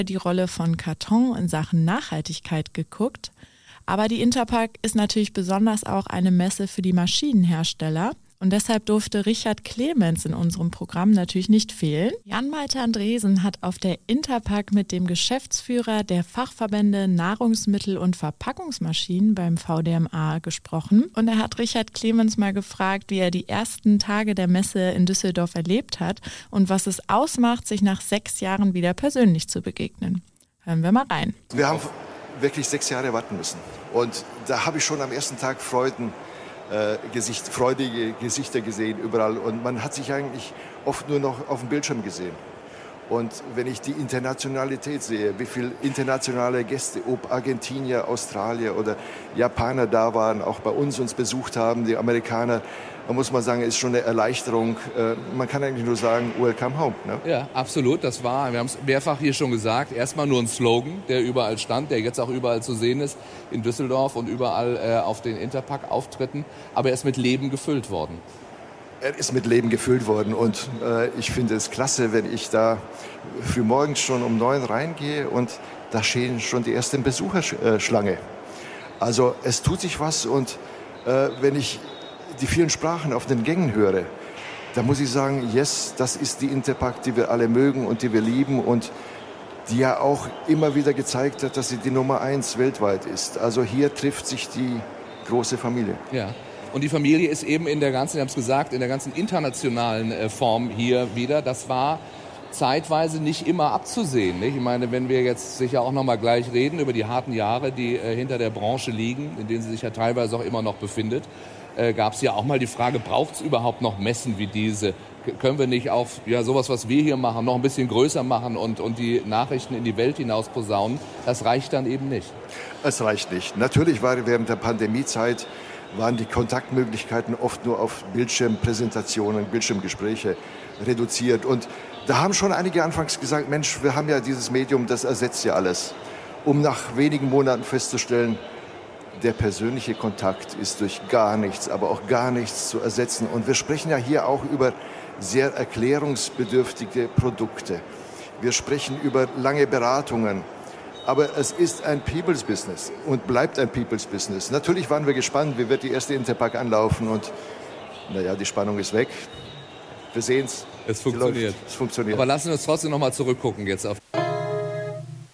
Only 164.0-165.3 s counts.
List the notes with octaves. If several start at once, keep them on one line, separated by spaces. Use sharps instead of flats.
B2 D3 D#3 E4 F4 G#4 D#5